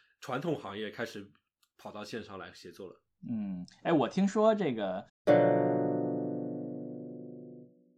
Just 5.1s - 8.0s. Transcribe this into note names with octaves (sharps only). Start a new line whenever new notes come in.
B2 D3 F3 F#3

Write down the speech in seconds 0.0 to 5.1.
传统行业开始跑到线上来协作了。嗯，哎，我听说这个